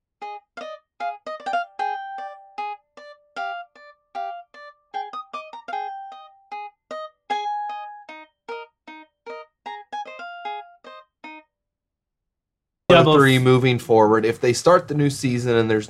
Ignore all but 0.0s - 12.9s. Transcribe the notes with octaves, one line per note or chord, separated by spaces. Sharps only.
G#4 D#5
F5
D5 D#5
G#4 F5
D#5
D5
G5
F5
G#4 G5
D5
G#4
D5
G4 F5
D5
G4 F5
D5
G#4 G5
D#6
D#5 D6
A#5
F5
G#4 G5
D#5
G#4
D#5
G#4 G#5
D#5
D#4
A#4 D#5
D#4
A#4 D#5
G#4 A#5
G#5
C5 D#5
F5
G#4
C5 D#5
D#4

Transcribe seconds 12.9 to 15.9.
Diablo- 3 moving forward. If they start the new season and there's